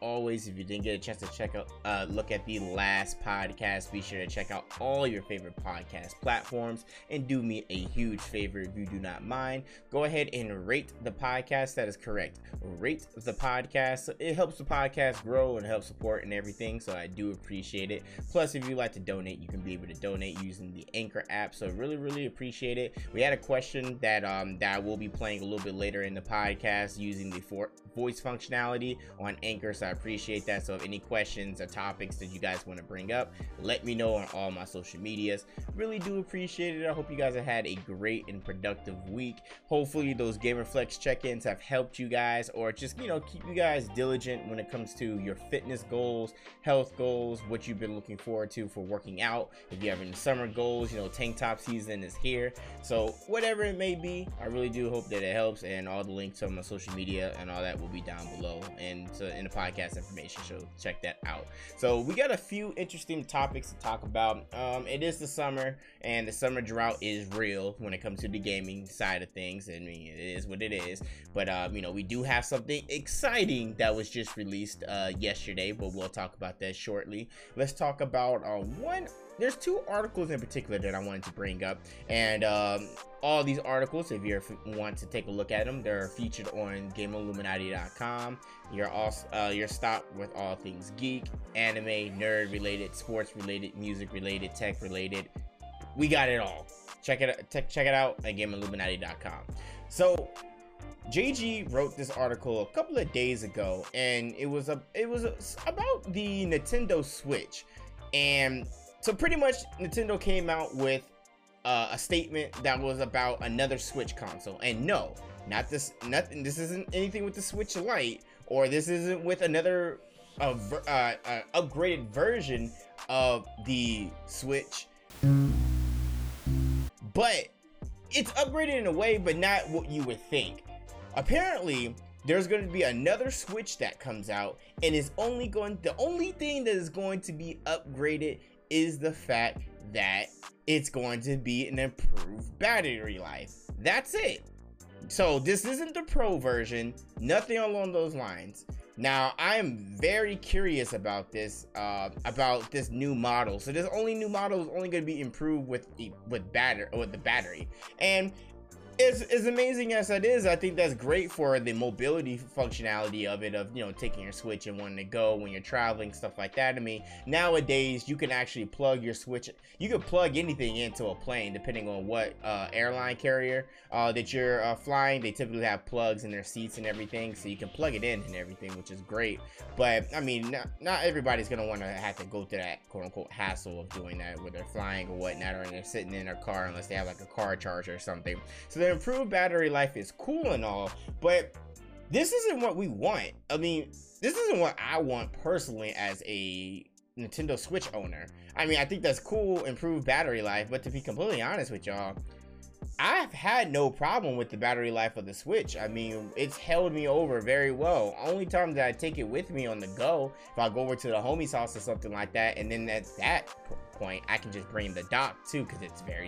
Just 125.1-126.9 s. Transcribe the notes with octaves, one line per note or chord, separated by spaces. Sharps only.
C#3
B1
C2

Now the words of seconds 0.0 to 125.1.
always, if you didn't get a chance to check out, uh, look at the last podcast, be sure to check out all your favorite podcast platforms and do me a huge favor if you do not mind. Go ahead and rate the podcast. That is correct. Rate the podcast. It helps the podcast grow and help support and everything. So I do appreciate it. Plus, if you like to donate, you can be able to donate using the Anchor app. So really, really appreciate it. We had a question that um that I will be playing a little bit later in the podcast using the for- voice functionality on Anchor. So I appreciate that. So if any questions or topics that you guys want to bring up, let me know on all my social medias. Really do appreciate it. I hope you guys have had a great and productive week. Hopefully those GamerFlex check-ins have helped you guys or just, you know, keep you guys diligent when it comes to your fitness goals, health goals, what you've been looking forward to for working out. If you have any summer goals, you know, tank top season is here. So whatever it may be, I really do hope that it helps and all the links on my social media and all that will be down below and so in the podcast information so check that out. So we got a few interesting topics to talk about. Um, it is the summer and the summer drought is real when it comes to the gaming side of things. I mean it is what it is. But um, you know we do have something exciting that was just released uh, yesterday but we'll talk about that shortly. Let's talk about uh, one there's two articles in particular that I wanted to bring up, and um, all these articles, if you want to take a look at them, they're featured on GameIlluminati.com. You're also uh, you're stopped with all things geek, anime, nerd related, sports related, music related, tech related. We got it all. Check it check it out at GameIlluminati.com. So JG wrote this article a couple of days ago, and it was a it was a, about the Nintendo Switch, and so pretty much Nintendo came out with uh, a statement that was about another Switch console, and no, not this, nothing. This isn't anything with the Switch Lite, or this isn't with another uh, uh, uh, upgraded version of the Switch,